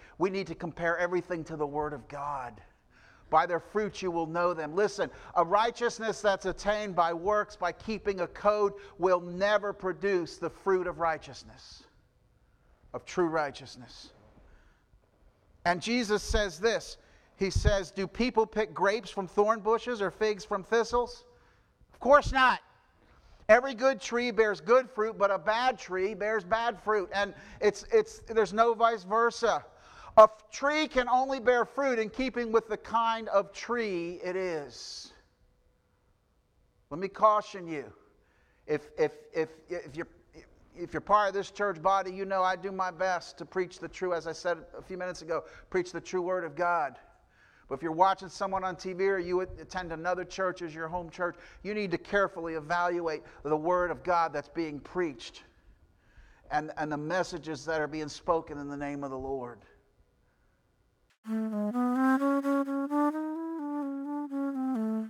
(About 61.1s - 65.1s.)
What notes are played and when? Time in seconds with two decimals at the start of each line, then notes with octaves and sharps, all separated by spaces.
61.26 A3
61.49 A3
61.53 G#3
61.73 B3
61.96 C4
62.19 C#4
62.43 C#4
62.66 C#4
62.89 D4
63.12 D#4
63.36 E4
63.59 D4
63.82 C#4
64.05 D4
64.29 C#4
64.52 C#4
64.55 C4
64.75 A3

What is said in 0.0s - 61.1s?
We need to compare everything to the Word of God. By their fruits you will know them. Listen, a righteousness that's attained by works, by keeping a code, will never produce the fruit of righteousness, of true righteousness. And Jesus says this He says, Do people pick grapes from thorn bushes or figs from thistles? Of course not. Every good tree bears good fruit, but a bad tree bears bad fruit. And it's, it's, there's no vice versa. A tree can only bear fruit in keeping with the kind of tree it is. Let me caution you. If, if, if, if, you're, if you're part of this church body, you know I do my best to preach the true, as I said a few minutes ago, preach the true word of God. If you're watching someone on TV or you attend another church as your home church, you need to carefully evaluate the Word of God that's being preached and, and the messages that are being spoken in the name of the Lord.